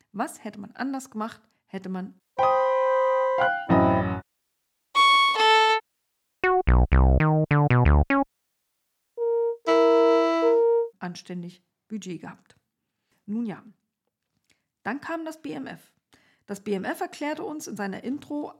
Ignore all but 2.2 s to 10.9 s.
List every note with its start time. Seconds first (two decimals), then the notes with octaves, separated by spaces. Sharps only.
2.39 C5 G5 B5 D#6
3.38 F5 G5 F#6
3.69 A1 F#2 C4 E4 D#5
4.95 C#6
5.36 A4
6.44 F#4
6.67 B1
6.92 C2
7.20 D#3
7.51 D3
7.70 B2
7.85 D2
8.10 C#4
9.18 A#4
9.68 E4 A#4
10.43 A#4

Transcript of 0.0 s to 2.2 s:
Was hätte man anders gemacht, hätte man